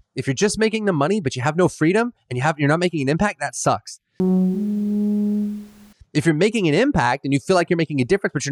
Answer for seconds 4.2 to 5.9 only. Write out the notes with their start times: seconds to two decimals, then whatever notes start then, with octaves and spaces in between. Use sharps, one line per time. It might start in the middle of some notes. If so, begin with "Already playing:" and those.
Already playing: F#3
4.55 G#3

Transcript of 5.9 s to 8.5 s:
If you're making an impact and you feel like you're making a difference, but you're